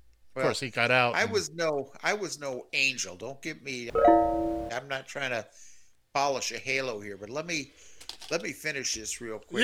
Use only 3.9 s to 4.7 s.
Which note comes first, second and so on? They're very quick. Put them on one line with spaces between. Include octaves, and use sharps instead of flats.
A#4 C#5 D5 F5 E4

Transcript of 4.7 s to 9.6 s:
I'm not trying to polish a halo here, but let me let me finish this real quick.